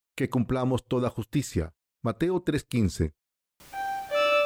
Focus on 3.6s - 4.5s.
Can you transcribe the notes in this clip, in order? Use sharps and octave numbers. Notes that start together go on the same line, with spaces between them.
G5
D5 E6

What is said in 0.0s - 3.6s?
que cumplamos toda justicia. Mateo 3:15.